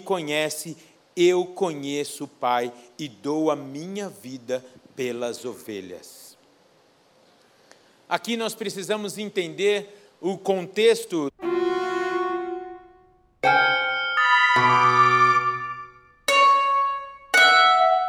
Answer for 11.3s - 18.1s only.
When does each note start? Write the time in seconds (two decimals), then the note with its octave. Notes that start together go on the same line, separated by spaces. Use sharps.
11.42 F4 F#4
13.43 C5 G5 G#5 F6 C#7
14.17 B5 D#6 A6
14.56 B2 D6
16.28 C#5
17.34 E5 F#5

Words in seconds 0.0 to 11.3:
conhece eu conheço o Pai e dou a minha vida pelas ovelhas. Aqui nós precisamos entender o contexto